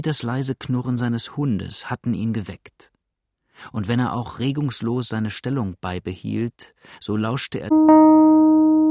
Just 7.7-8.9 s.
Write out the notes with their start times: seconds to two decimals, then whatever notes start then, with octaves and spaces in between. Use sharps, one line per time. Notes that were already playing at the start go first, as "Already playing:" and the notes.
Already playing: D#4
7.88 D#4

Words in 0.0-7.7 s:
das leise Knurren seines Hundes hatten ihn geweckt. Und wenn er auch regungslos seine Stellung beibehielt, so lauschte er